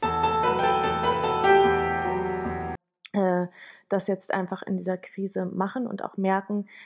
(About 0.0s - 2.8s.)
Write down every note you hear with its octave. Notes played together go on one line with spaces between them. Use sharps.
E2 A4 A5
A4 A5
F#3 B4 B5
G5
A4 A5
E2 A4 A5
B4 B5
B2 A4 A5
G4 G5
E2
F#3
E2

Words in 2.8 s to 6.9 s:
äh, das jetzt einfach in dieser Krise machen und auch merken,